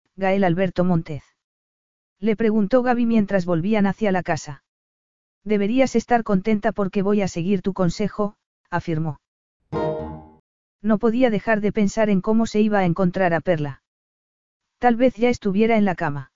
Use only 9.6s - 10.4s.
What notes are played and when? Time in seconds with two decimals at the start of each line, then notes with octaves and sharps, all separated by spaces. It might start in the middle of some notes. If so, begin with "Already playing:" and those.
9.73 D#3 G#3 F4 A#4
9.99 D#2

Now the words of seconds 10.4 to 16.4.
No podía dejar de pensar en cómo se iba a encontrar a Perla. Tal vez ya estuviera en la cama.